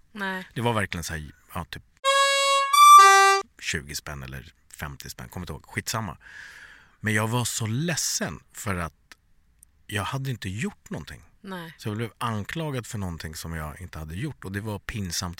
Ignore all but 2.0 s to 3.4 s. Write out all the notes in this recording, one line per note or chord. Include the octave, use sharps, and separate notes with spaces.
C#5
D6
G4